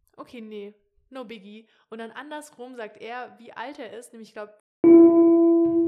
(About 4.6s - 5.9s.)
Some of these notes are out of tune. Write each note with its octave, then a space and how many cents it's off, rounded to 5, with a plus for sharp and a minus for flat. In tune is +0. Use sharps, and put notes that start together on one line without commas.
E4 +30